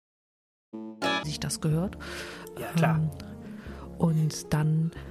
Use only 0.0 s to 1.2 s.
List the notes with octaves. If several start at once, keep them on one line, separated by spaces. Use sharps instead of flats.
A2
F#2 D4 E4 F4 G#5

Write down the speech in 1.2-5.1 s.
sich das gehört. Ja, klar. Ähm, und dann